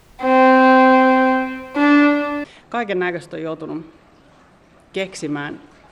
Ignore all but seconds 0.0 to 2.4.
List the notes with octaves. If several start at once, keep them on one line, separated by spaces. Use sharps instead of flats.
C4
D4